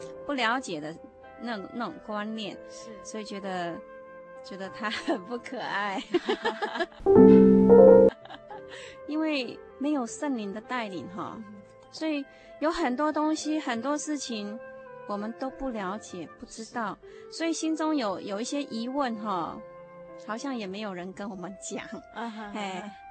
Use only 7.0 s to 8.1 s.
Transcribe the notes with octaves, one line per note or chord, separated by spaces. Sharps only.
G4
C2 C3 G3 A4
A#4
C5
A#4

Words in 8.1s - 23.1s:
因为没有圣灵的带领哈，所以有很多东西，很多事情。我们都不了解，不知道，所以心中有有一些疑问哈，好像也没有人跟我们讲，哎，